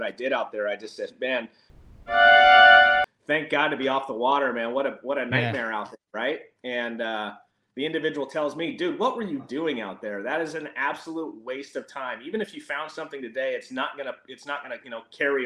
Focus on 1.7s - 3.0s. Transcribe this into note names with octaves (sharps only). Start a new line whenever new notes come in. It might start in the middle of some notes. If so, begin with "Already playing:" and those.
D5 F5 F#5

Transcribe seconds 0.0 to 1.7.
I did out there. I just said, man,